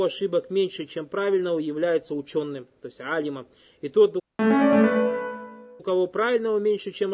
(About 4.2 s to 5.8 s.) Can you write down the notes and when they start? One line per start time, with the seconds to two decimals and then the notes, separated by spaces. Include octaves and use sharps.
4.39 A3
4.50 C#4
4.61 D5
4.73 A3
4.84 B4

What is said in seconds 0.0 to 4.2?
ошибок меньше, чем правильного, является ученым, то есть алимом. И тот, у